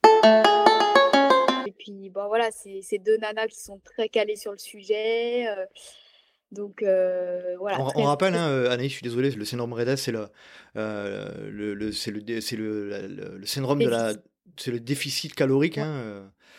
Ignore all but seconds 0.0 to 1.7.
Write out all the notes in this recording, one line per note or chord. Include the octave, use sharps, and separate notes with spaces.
A4
A3
G#4
A4
G#4
C#5
C#4
C5
C4